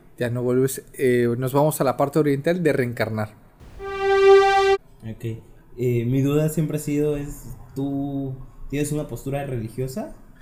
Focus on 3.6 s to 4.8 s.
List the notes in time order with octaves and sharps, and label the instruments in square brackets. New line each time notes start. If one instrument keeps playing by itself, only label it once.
[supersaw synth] G4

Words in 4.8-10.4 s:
Ok. Eh, mi duda siempre ha sido es, ¿tú tienes una postura religiosa